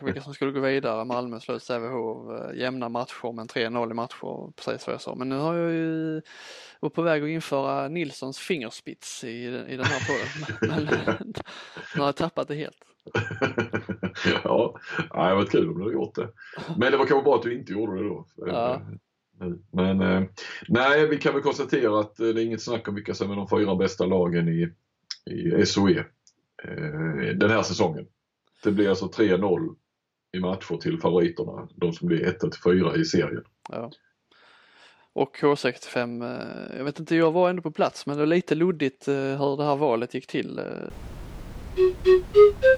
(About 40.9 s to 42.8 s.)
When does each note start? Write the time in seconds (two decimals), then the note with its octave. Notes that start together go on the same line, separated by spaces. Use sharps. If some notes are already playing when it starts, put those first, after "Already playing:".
41.77 F#4
42.05 F#4
42.34 G#4
42.62 C5